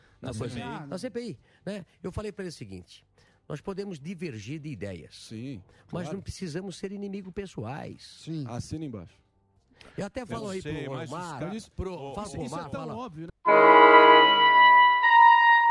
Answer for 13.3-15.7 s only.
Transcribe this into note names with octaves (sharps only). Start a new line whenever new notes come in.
D#3 G#3 C#4 E4 B5
A#5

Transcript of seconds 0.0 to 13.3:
na, Na. CPI. Na CPI, né? Eu falei para ele o seguinte. Nós podemos divergir de ideias, Sim. mas claro. não precisamos ser inimigos pessoais. Sim. Assina embaixo. Eu até falo aí sei, pro Omar, caras- pro, Ô, fala isso- pro isso é Omar, tão fala óbvio, né?